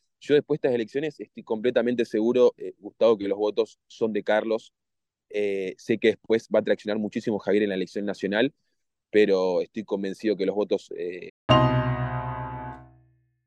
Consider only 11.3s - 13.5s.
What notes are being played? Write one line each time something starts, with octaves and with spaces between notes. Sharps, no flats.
C2 B2 D#5 C6 F7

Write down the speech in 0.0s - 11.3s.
Yo después de estas elecciones estoy completamente seguro, eh, Gustavo, que los votos son de Carlos. Eh, sé que después va a traccionar muchísimo Javier en la elección nacional, pero estoy convencido que los votos